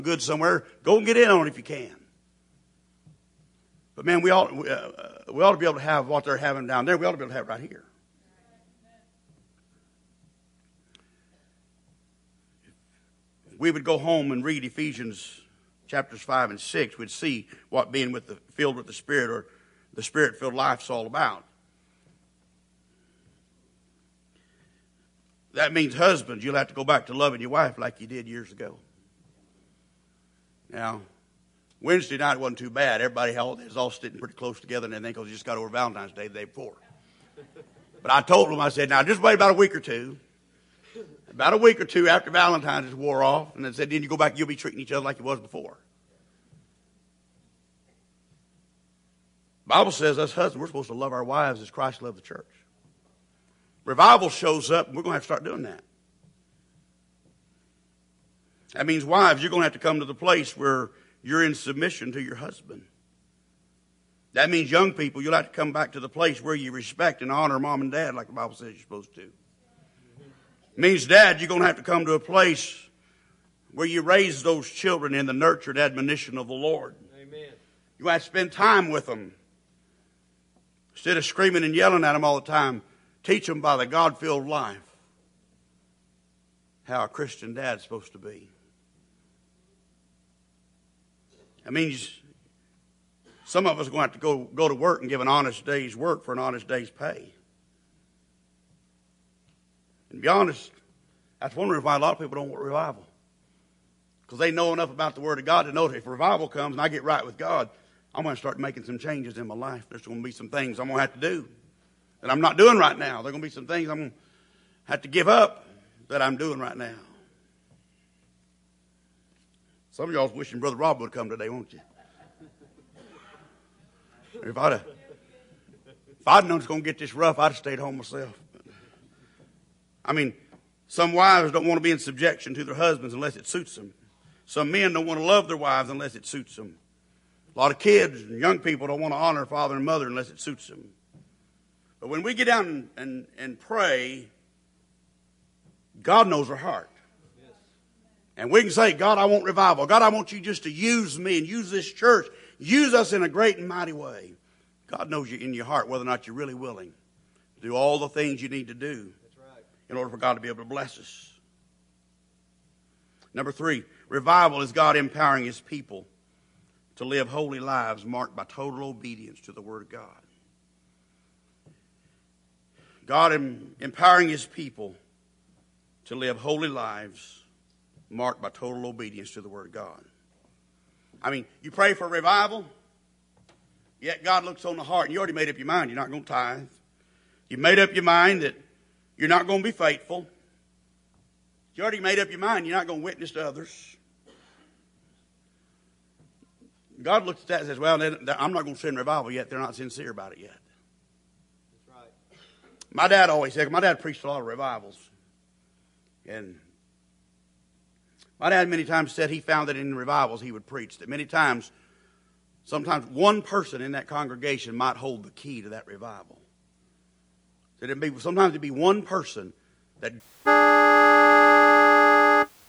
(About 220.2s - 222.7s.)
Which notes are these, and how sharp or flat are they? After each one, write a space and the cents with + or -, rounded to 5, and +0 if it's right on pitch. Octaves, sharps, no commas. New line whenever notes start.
D4 +0 G#4 +0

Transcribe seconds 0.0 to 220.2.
good somewhere, go and get in on it if you can. But man, we ought, we, uh, we ought to be able to have what they're having down there. We ought to be able to have right here. We would go home and read Ephesians chapters 5 and 6, we'd see what being with the, filled with the Spirit or the Spirit filled life is all about. That means husbands, you'll have to go back to loving your wife like you did years ago. Now, Wednesday night wasn't too bad. Everybody was all sitting pretty close together and everything because just got over Valentine's Day the day before. But I told them, I said, now just wait about a week or two. About a week or two after Valentine's wore off, and then said, then you go back, you'll be treating each other like you was before. Bible says us husbands, we're supposed to love our wives as Christ loved the church. Revival shows up, and we're going to have to start doing that. That means, wives, you're going to have to come to the place where you're in submission to your husband. That means, young people, you'll have to come back to the place where you respect and honor mom and dad like the Bible says you're supposed to. It means, dad, you're going to have to come to a place where you raise those children in the nurtured admonition of the Lord. Amen. You have to spend time with them. Instead of screaming and yelling at them all the time, teach them by the God filled life how a Christian dad's supposed to be. That means some of us are going to have to go, go to work and give an honest day's work for an honest day's pay. And to be honest, that's one reason why a lot of people don't want revival. Because they know enough about the Word of God to know that if revival comes and I get right with God, I'm going to start making some changes in my life. There's going to be some things I'm going to have to do that I'm not doing right now. There are going to be some things I'm going to have to give up that I'm doing right now. Some of y'all's wishing Brother Rob would come today, won't you? If I'd have, if I'd known it's going to get this rough, I'd have stayed home myself. I mean, some wives don't want to be in subjection to their husbands unless it suits them. Some men don't want to love their wives unless it suits them. A lot of kids and young people don't want to honor father and mother unless it suits them. But when we get down and, and, and pray, God knows our heart. And we can say, God, I want revival. God, I want you just to use me and use this church. Use us in a great and mighty way. God knows you in your heart whether or not you're really willing do all the things you need to do. In order for God to be able to bless us. Number three, revival is God empowering his people to live holy lives marked by total obedience to the Word of God. God empowering his people to live holy lives marked by total obedience to the Word of God. I mean, you pray for revival, yet God looks on the heart, and you already made up your mind you're not going to tithe. You made up your mind that you're not going to be faithful. You already made up your mind you're not going to witness to others. God looks at that and says, Well, I'm not going to send revival yet. They're not sincere about it yet. That's right. My dad always said, my dad preached a lot of revivals. And my dad many times said he found that in revivals he would preach, that many times, sometimes one person in that congregation might hold the key to that revival. That it'd be, sometimes it'd be one person that